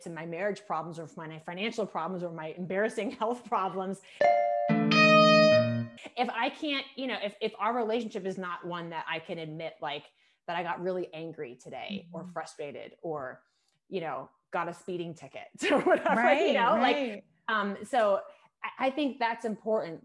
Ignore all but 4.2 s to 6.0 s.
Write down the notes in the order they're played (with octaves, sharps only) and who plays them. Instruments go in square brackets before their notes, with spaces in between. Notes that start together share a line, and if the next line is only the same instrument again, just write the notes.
[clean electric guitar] D5 F5
D3 E3 A3
[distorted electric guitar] D#5
[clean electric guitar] A#2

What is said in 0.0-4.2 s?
to my marriage problems or my financial problems or my embarrassing health problems